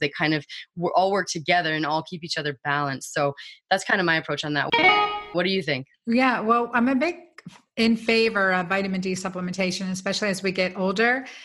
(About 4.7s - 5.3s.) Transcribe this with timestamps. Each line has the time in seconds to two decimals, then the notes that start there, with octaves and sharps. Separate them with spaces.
4.73 A#4
4.78 D#4
4.84 F#4
4.89 G#4